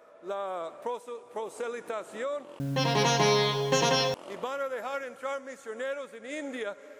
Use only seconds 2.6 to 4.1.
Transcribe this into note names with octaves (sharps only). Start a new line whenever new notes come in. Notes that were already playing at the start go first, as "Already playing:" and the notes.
Already playing: C#3
C4
A#3
G#3
A#3
G#3
C4
A#3
C4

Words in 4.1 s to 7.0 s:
y van a dejar entrar misioneros en India.